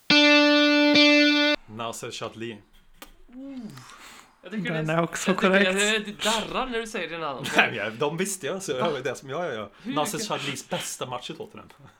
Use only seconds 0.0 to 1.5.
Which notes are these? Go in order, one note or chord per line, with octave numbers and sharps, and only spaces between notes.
D4
D4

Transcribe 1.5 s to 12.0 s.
Nasser Chadli. Jag tycker Den det är också jag tycker korrekt. Jag, jag darrar när du säger din namn. Nej, ja, de visste jag, så det var det som jag gör. Hur Nasser mycket- Chadlis bästa match i Tottenham.